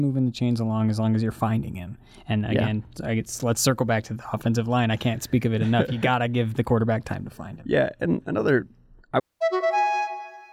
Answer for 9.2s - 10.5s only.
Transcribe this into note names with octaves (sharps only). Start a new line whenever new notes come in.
E5
F#4
E5
G#5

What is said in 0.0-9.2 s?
moving the chains along as long as you're finding him. And again, I guess, let's circle back to the offensive line. I can't speak of it enough. You gotta give the quarterback time to find him. Yeah, and another, I